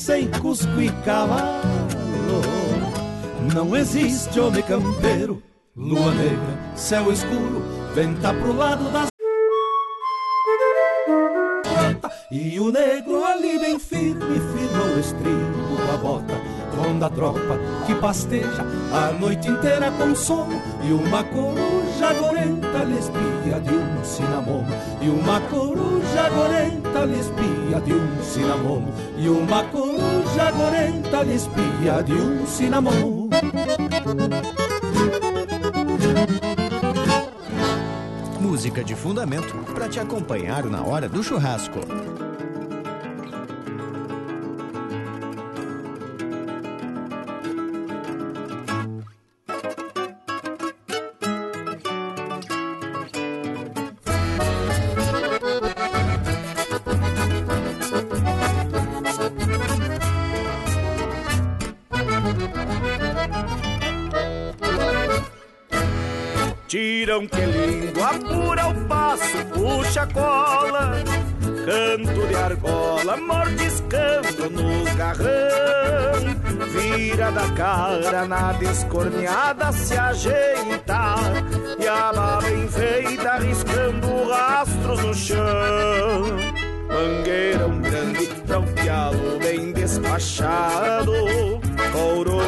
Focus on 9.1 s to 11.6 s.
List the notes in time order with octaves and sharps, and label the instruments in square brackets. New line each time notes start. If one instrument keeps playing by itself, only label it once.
[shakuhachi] A4
C#6
C6
A4
C5
E5
D#4
F#4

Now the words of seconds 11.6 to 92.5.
grotas E o negro ali bem firme, firma o estribo da bota Ronda a tropa que pasteja a noite inteira com sono E uma coruja gorenta lhe espia de um cinamomo E uma coruja gorenta lhe espia de um cinamomo E uma coruja gorenta lhe espia de um cinamomo Música de fundamento para te acompanhar na hora do churrasco. Tiram que lindo, apura o passo, puxa a cola. Canto de argola, mordiscando no garrão. Vira da cara na descorneada se ajeita. E a lá bem feita riscando rastros no chão. Mangueirão grande pialo bem despachado. Couro